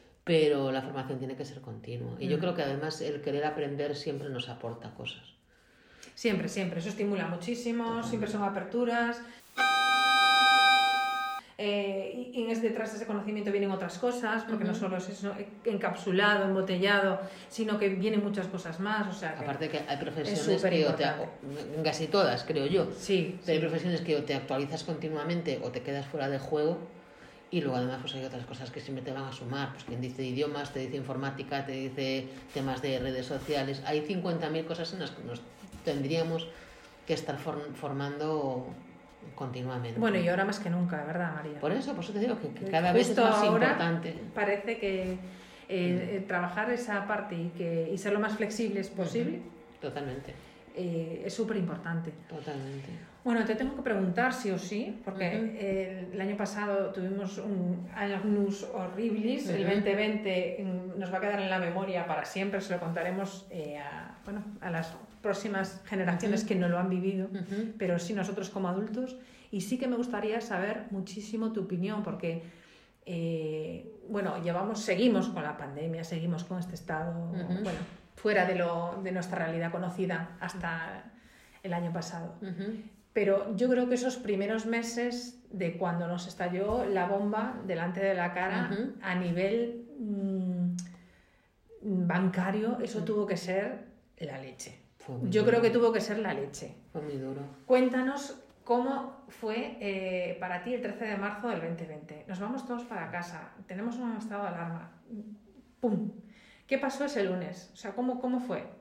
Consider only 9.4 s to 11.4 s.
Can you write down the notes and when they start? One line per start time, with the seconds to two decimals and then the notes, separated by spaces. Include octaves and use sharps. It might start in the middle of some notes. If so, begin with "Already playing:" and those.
9.58 G5 D#6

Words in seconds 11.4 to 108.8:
Eh, y, y detrás de ese conocimiento vienen otras cosas, porque no solo es eso encapsulado, embotellado, sino que vienen muchas cosas más. O sea, que- Aparte que hay profesiones que o te, casi todas, creo yo. Sí, Pero hay profesiones que o te actualizas continuamente o te quedas fuera de juego y luego además pues hay otras cosas que siempre te van a sumar. Pues quien dice idiomas, te dice informática, te dice temas de redes sociales. Hay 50.000 cosas en las que nos tendríamos que estar for- formando continuamente. Bueno, y ahora más que nunca, ¿verdad, María? Por eso, por eso te digo que, que cada vez es Justo más ahora importante. Parece que eh, eh, trabajar esa parte y, que, y ser lo más flexibles posible Totalmente, eh, es súper importante. totalmente. Bueno, te tengo que preguntar sí o sí, porque eh, el año pasado tuvimos un años horribles, el Ujú. 2020 mm, nos va a quedar en la memoria para siempre, se lo contaremos eh, a, bueno, a las próximas generaciones que no lo han vivido, pero sí nosotros como adultos. Y sí que me gustaría saber muchísimo tu opinión, porque, eh, bueno, llevamos, seguimos con la pandemia, seguimos con este estado, bueno, fuera de, lo, de nuestra realidad conocida hasta el año pasado. Pero yo creo que esos primeros meses de cuando nos estalló la bomba delante de la cara a nivel mm, bancario, eso tuvo que ser la leche. Yo duro. creo que tuvo que ser la leche. Fue muy duro. Cuéntanos cómo fue eh, para ti el 13 de marzo del 2020. Nos vamos todos para casa, tenemos un estado de alarma. ¡Pum! ¿Qué pasó ese lunes? O sea, ¿cómo, cómo fue?